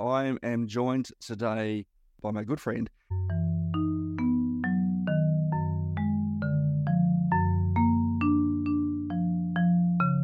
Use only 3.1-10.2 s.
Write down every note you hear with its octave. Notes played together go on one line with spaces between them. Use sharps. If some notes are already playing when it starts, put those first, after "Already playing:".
Already playing: F#2
E3
D#4
B3
F#3
D#3
F#2
G#3
D3
F3
F#2
A#3
D4
D4
F3
F3
C#3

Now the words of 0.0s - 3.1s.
I am joined today by my good friend,